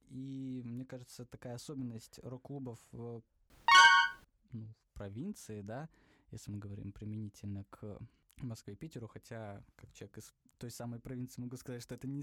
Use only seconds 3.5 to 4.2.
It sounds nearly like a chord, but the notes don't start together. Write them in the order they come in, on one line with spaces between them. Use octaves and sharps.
A#5 C#6 F#6 G6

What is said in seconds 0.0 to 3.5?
И, мне кажется, такая особенность рок-клубов в,